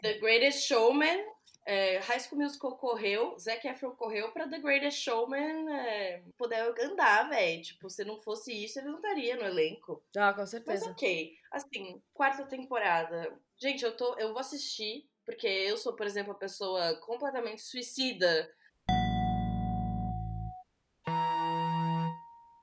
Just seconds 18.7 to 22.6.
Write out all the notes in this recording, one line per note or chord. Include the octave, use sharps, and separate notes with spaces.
A1 F#3 A#3 F#5
E3 A#5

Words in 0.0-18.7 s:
The Greatest Showman é, High School Musical correu, Zac Efron correu pra The Greatest Showman é, poder andar, velho. Tipo, se não fosse isso, ele não estaria no elenco. Ah, com certeza. Mas ok. Assim, quarta temporada. Gente, eu, tô, eu vou assistir, porque eu sou, por exemplo, a pessoa completamente suicida